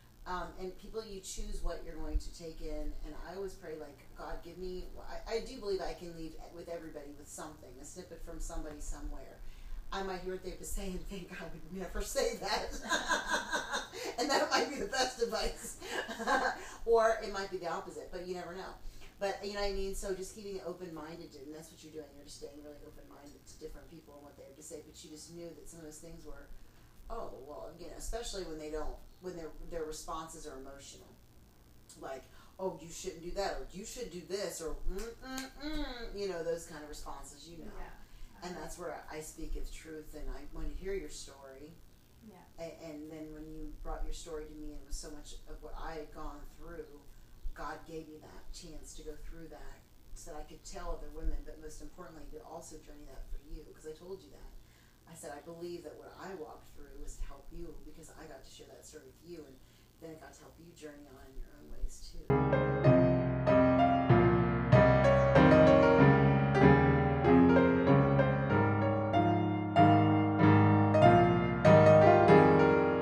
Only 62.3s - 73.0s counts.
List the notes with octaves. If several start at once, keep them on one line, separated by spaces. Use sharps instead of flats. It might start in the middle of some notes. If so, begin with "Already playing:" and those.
Already playing: C#2 C3 D#3 G3 G#4
C5
C2 C3 F3 D#5
F2 C3 G3 D#5
F5
C2 A#2 F3
C2 C3 G3 D#5
C#5
F2 D#3 G3 C5
D#5
C#5
A#4
C#2 C#3 G3
G4
D#2 C#3 G3 G#4
F2 C3 F3 G#4
A#4
C5
C#2 C#3 G3 C#5
C5
G#2 G3 A#4
C#5
G#2 F3 F5
G#2 D#3 G3 F5
G#2 D#3 G3
D#5
C2 A#2 F3 F5
G#2 D#3 G3 D#5
D#5
G4
F4
F2 D#3 G3 G#4
A#4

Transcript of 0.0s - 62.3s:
Um, and people, you choose what you're going to take in. And I always pray, like, God, give me. I, I do believe I can leave with everybody with something, a snippet from somebody somewhere. I might hear what they have to say and think I would never say that. and that might be the best advice. or it might be the opposite, but you never know. But you know what I mean? So just keeping it open minded, and that's what you're doing. You're just staying really open minded to different people and what they have to say. But you just knew that some of those things were, oh well, you know, especially when they don't, when their their responses are emotional, like oh you shouldn't do that or you should do this or mm mm mm, you know those kind of responses. You know, Yeah. and that's where I speak of truth, and I want to hear your story. Yeah. And, and then when you brought your story to me, and it was so much of what I had gone through, God gave me that chance to go through that so that I could tell other women, but most importantly, to also journey that for you, because I told you that. I said, I believe that what I walked through was to help you because I got to share that story with you, and then it got to help you journey on in your own ways too.